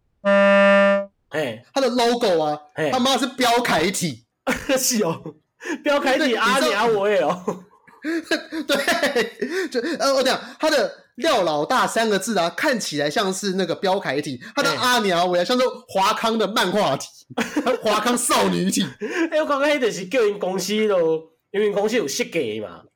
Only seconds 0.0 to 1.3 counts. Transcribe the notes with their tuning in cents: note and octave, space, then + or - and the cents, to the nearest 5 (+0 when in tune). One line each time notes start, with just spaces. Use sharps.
G3 +25